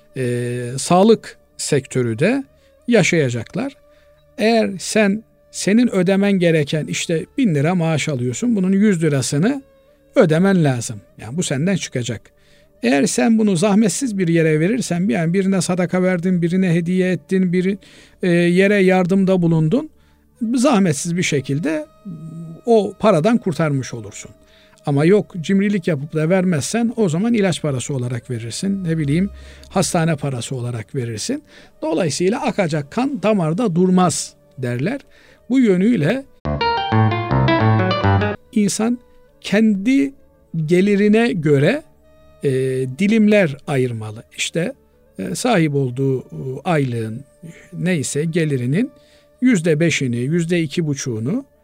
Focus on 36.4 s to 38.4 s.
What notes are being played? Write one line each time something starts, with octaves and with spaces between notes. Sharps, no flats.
D2
A#4
G5
A2
F4
C2
E4
A2
F#3
D5
G2
G#3